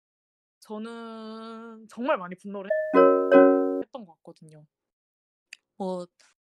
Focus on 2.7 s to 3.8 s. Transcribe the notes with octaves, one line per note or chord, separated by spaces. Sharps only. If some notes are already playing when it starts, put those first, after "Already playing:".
Already playing: D#5
C#4 F#4 A#4 C#5
C#4 F#4 A#4 C#5